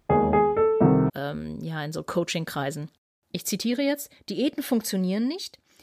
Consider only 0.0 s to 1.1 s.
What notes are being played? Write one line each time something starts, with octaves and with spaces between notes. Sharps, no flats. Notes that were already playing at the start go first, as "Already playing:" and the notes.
E1 D#2 D#3 G#3 G#4
G#4
A4
C2 C3 D#3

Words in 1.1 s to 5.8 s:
ähm, ja in so Coaching-Kreisen. Ich zitiere jetzt: Diäten funktionieren nicht,